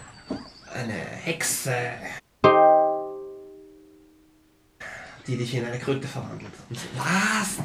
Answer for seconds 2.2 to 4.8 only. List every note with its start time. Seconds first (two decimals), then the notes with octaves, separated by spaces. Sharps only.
2.44 D#4 G4 C5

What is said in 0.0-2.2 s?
eine Hexe,